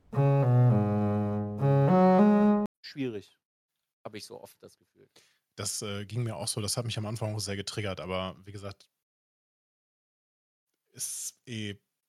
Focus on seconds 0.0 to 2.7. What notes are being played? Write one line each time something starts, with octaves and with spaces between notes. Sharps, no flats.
C#3
B2
G#2
C#3
F#3
G#3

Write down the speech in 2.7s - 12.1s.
schwierig. Habe ich so oft das Gefühl. Das äh, ging mir auch so. Das hat mich am Anfang auch sehr getriggert. Aber wie gesagt, ist eh